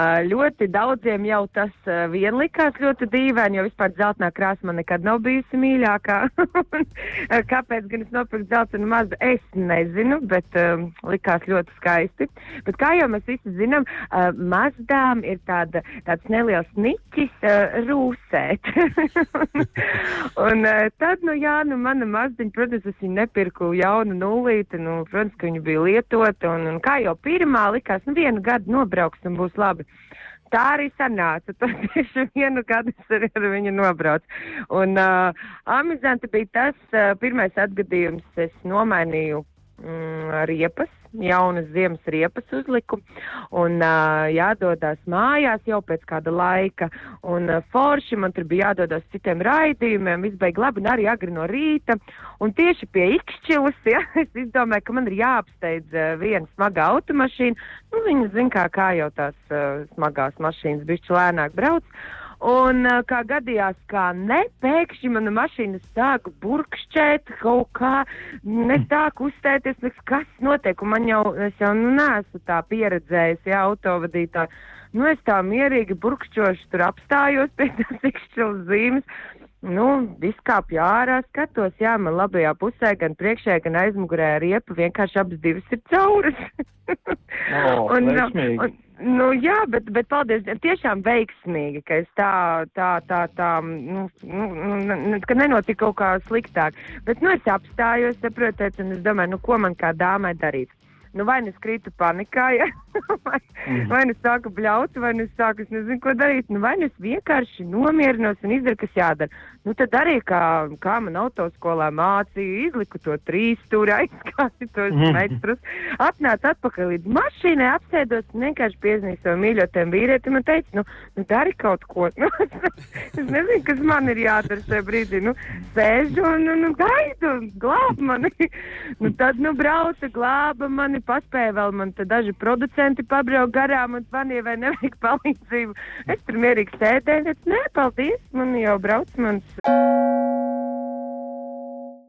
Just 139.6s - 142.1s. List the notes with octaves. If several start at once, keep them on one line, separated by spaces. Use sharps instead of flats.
B3 C#5 F5 G#5